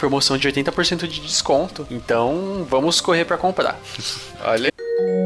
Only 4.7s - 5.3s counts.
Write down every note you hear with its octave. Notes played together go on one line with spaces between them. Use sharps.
F#4 A#4
F#3 A#4
C#5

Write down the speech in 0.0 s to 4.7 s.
promoção de 80% de desconto. Então vamos correr pra comprar. Olha